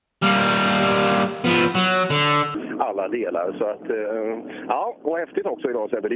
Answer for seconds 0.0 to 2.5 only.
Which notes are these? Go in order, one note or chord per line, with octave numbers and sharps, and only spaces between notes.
G3 A#3
F3 B3
F#3
D3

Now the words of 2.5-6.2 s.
alla delar. Så att, ja, och häftigt också idag Sebbe. Det